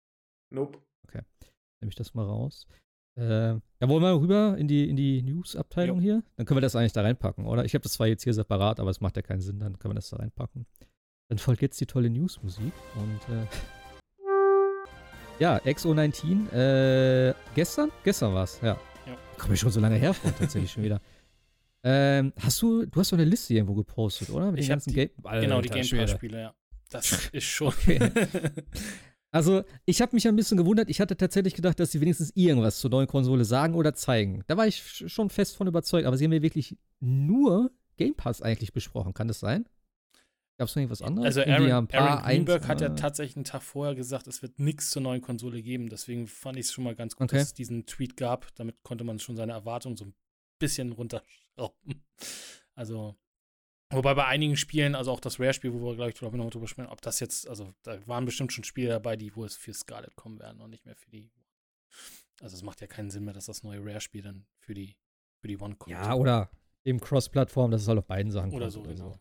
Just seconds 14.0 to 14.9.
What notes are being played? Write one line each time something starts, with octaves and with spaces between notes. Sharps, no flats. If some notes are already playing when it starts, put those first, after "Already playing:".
G4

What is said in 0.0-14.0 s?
Nope. Nehme ich das mal raus. Äh, ja, wollen wir rüber in die, in die News-Abteilung hier? Dann können wir das eigentlich da reinpacken, oder? Ich habe das zwar jetzt hier separat, aber es macht ja keinen Sinn, dann können wir das da reinpacken. Dann folgt jetzt die tolle News-Musik und äh,